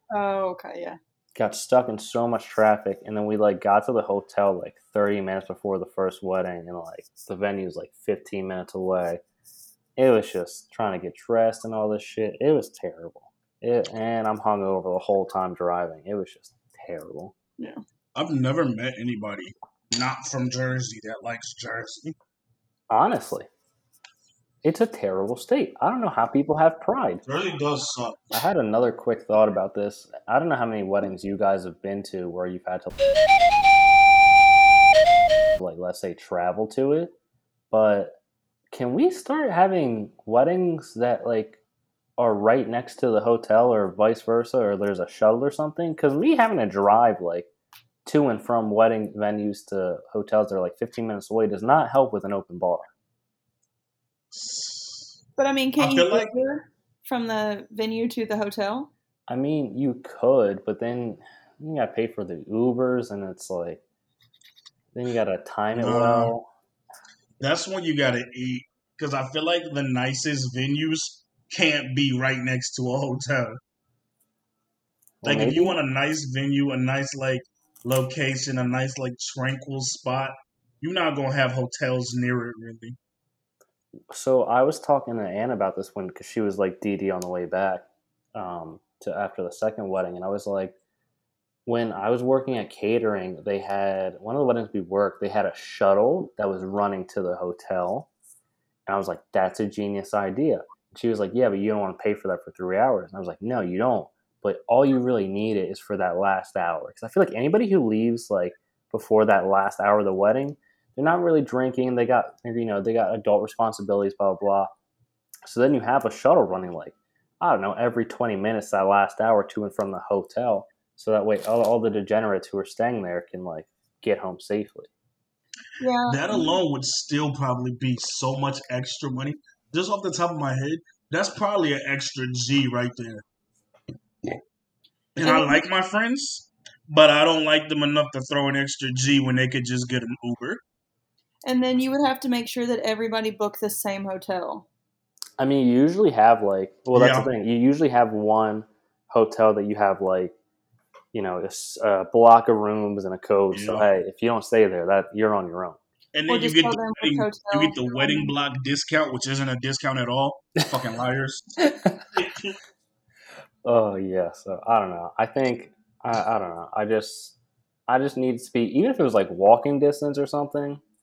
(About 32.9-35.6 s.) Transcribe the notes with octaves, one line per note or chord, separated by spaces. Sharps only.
C#5
D#5
G5
F5
G#5
G5
D#5
F5
D#5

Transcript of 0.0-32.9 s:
Oh, okay, yeah. Got stuck in so much traffic, and then we like got to the hotel like 30 minutes before the first wedding, and like the venue venue's like 15 minutes away. It was just trying to get dressed and all this shit. It was terrible. It, and I'm hungover the whole time driving. It was just terrible. Yeah, I've never met anybody not from Jersey that likes Jersey. Honestly, it's a terrible state. I don't know how people have pride. Jersey does suck. I had another quick thought about this. I don't know how many weddings you guys have been to where you've had to